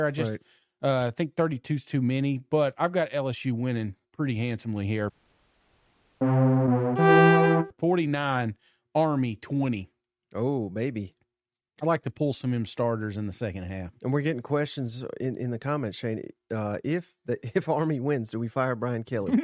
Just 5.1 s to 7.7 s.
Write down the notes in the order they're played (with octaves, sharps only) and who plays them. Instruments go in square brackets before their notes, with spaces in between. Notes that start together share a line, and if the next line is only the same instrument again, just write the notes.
[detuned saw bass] C3
B2
[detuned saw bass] E3 [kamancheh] G4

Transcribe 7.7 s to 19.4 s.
49 Army 20. Oh, baby. I like to pull some M starters in the second half. And we're getting questions in, in the comments, Shane. Uh, if the if Army wins, do we fire Brian Kelly?